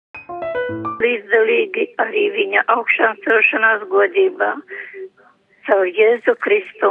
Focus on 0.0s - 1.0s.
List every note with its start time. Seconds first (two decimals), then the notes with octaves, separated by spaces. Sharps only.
0.15 D#7
0.29 F4
0.42 E5
0.55 B4
0.69 A2
0.85 D6